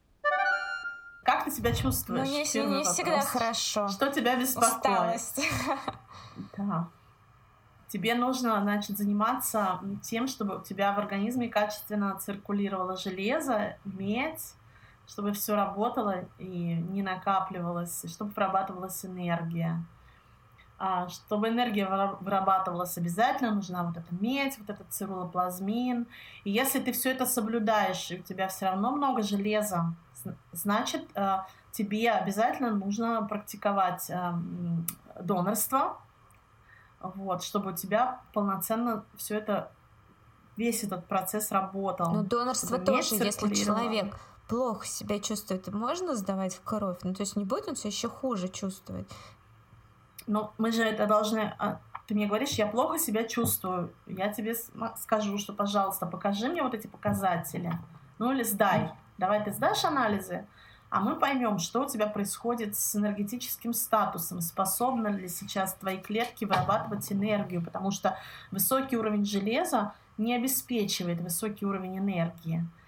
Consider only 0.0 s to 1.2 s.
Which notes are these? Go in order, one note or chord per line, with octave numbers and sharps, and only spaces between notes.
D5
F#5
G5
F#6
F6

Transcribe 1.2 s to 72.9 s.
Как ты себя чувствуешь? Ну, не, не всегда хорошо. Что тебя беспокоит? Усталость. Да. Тебе нужно, значит, заниматься тем, чтобы у тебя в организме качественно циркулировало железо, медь, чтобы все работало и не накапливалось, чтобы вырабатывалась энергия. А чтобы энергия вырабатывалась обязательно, нужна вот эта медь, вот этот цирулоплазмин. И если ты все это соблюдаешь, и у тебя все равно много железа, значит, э, тебе обязательно нужно практиковать э, донорство, вот, чтобы у тебя полноценно все это, весь этот процесс работал. Но донорство тоже, если человек плохо себя чувствует, можно сдавать в кровь? Ну, то есть не будет он все еще хуже чувствовать? Но мы же это должны... А, ты мне говоришь, я плохо себя чувствую. Я тебе скажу, что, пожалуйста, покажи мне вот эти показатели. Ну или сдай. Давай ты сдашь анализы, а мы поймем, что у тебя происходит с энергетическим статусом, способны ли сейчас твои клетки вырабатывать энергию, потому что высокий уровень железа не обеспечивает высокий уровень энергии.